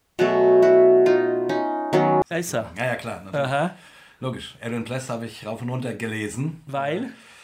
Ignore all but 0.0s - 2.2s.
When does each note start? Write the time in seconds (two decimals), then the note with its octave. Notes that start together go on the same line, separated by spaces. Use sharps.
0.19 B2 F#3 A3 F#4 G#4
0.62 E4 F#4
1.06 D#4 F4
1.49 C#4 D#4
1.93 D#3 F#3 B3 C#4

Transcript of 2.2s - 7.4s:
Ist er? Ja, ja, klar. Aha. Logisch. Adrian Pless habe ich rauf und runter gelesen. Weil?